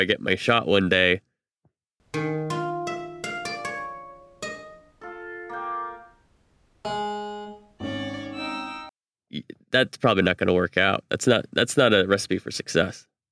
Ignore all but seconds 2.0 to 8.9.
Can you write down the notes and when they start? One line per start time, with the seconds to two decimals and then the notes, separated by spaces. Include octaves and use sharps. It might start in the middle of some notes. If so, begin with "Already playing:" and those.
2.14 D#3
2.50 F4
2.87 E5
3.24 F5
3.45 D5
3.65 C#5
4.42 D#5
5.01 F4 A4
5.49 A#3 G5
6.85 G#3
7.80 G#1 C#4 C#5 D5
8.33 D#4 G5 E6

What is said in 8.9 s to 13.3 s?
That's probably not going to work out. That's not. That's not a recipe for success.